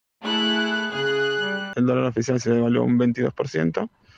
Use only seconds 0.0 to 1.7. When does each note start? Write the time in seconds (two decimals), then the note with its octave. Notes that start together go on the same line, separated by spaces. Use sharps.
0.24 A3 E4 G#4 A4 F#6
0.92 C#3 G#4 F#6
1.39 G3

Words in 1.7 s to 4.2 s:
El dólar oficial se devaluó un 22%,